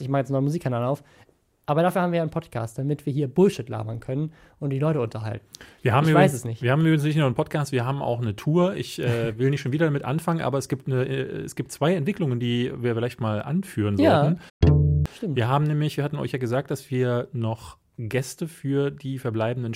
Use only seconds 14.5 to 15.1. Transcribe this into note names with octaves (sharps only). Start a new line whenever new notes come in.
E2 D3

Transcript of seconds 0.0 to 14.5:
ich mache jetzt einen neuen Musikkanal auf. Aber dafür haben wir ja einen Podcast, damit wir hier Bullshit labern können und die Leute unterhalten. Wir haben Ich übrigens, weiß es nicht. Wir haben übrigens nicht nur einen Podcast, wir haben auch eine Tour. Ich äh, will nicht schon wieder damit anfangen, aber es gibt, eine, äh, es gibt zwei Entwicklungen, die wir vielleicht mal anführen Ja, sollten.